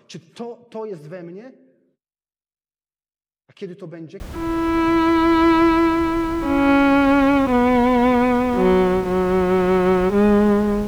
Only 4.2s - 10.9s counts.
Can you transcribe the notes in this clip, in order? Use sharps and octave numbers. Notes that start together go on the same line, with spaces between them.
E4
C#4
B3
F#3
F#3
G#3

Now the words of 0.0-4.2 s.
Czy to, to jest we mnie? A kiedy to będzie?